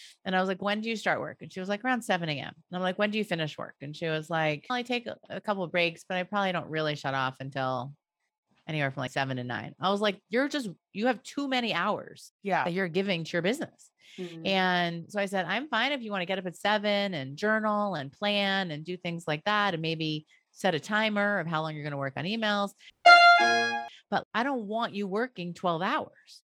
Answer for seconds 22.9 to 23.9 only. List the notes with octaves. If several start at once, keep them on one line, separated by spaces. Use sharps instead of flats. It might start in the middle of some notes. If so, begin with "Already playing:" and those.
F5
A#2 A#3 F4 G#5